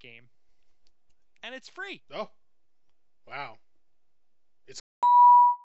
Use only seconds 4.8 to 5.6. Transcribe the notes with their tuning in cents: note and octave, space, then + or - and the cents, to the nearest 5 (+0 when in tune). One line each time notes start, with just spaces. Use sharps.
B5 -25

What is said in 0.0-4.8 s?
game. And it's free. Oh, wow! It's